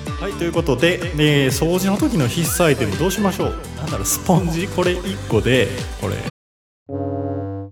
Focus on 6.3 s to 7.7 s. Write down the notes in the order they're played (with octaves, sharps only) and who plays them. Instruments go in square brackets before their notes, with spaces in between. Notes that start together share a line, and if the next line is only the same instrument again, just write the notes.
[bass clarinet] G2 [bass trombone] C#3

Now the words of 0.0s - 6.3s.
はいということで、えー、掃除の時の必須アイテムどうしましょう。なんだろうスポンジ。これ1個で これ